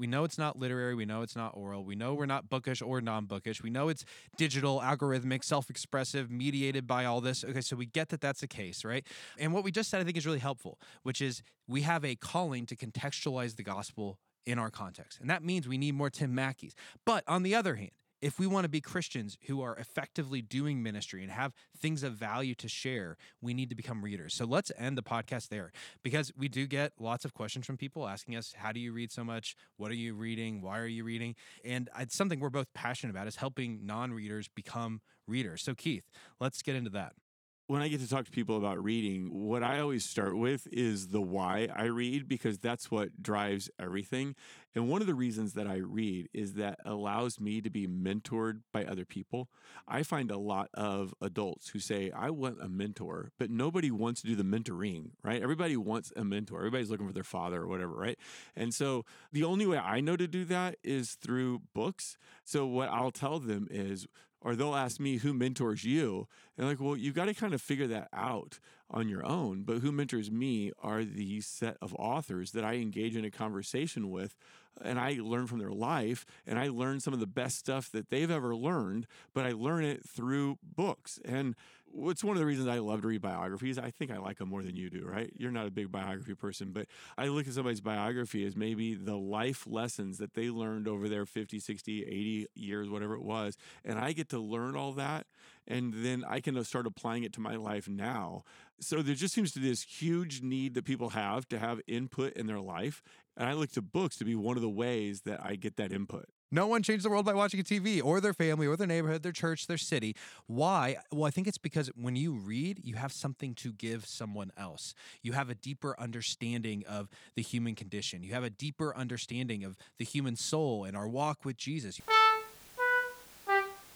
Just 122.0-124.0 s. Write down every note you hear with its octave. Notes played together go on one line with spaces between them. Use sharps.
A4
B4
G4